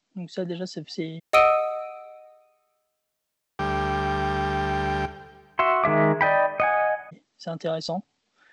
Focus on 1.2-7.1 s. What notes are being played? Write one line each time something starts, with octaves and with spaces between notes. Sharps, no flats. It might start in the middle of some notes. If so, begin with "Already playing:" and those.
D#5 F#5 D#6 E6 D7 D#7
D2 G3 G5
F#4 E5 C6
D#3 G#3 E5 D6
D5 D#5 G5 B5
D#5 F#5 G#5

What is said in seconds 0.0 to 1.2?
Donc ça déjà c'est